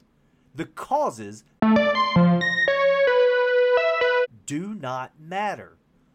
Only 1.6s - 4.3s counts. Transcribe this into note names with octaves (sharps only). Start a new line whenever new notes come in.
A3
D5
C6
F3
A#6
C#5
B4
E5
B4